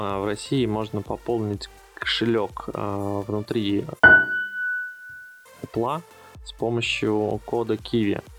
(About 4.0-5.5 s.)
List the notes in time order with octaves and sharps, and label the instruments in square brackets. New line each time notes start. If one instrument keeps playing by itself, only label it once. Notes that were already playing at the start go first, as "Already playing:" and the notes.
[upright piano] F#6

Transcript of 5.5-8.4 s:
Apple с помощью кода Kiwi.